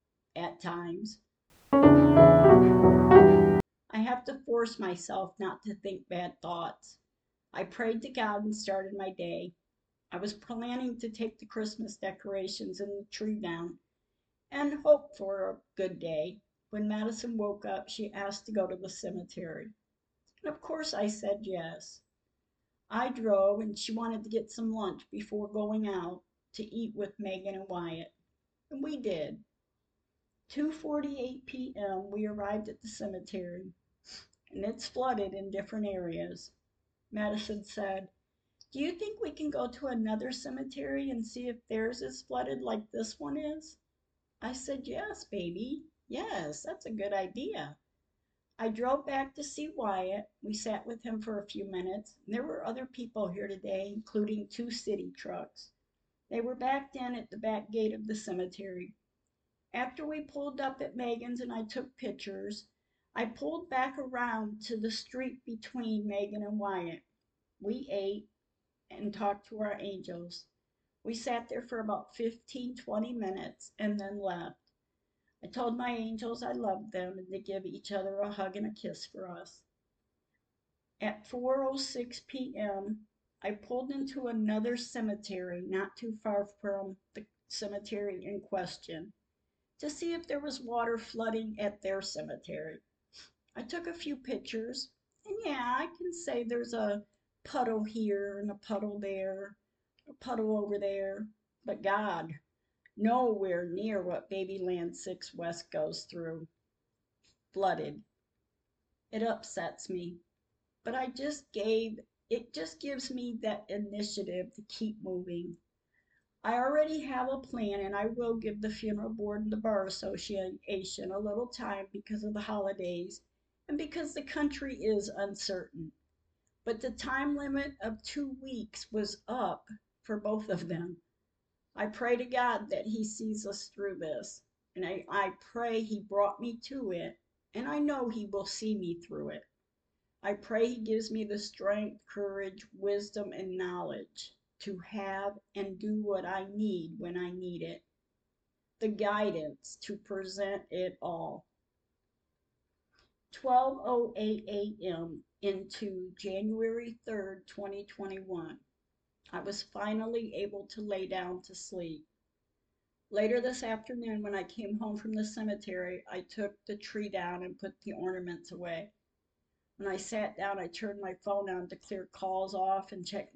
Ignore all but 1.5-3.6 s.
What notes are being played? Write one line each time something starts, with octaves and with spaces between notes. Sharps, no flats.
C#4
E2 C#3 E3 D4
E2 C#3 E3 E4
G4
E2 B2 F#3 F#4
E2 B2 F#3
F#4
G2 E3 G4